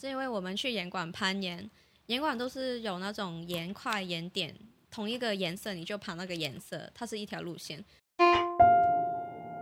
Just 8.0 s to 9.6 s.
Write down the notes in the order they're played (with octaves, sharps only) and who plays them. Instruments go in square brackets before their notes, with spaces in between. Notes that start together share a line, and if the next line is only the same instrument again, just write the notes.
[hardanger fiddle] F4
[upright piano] F5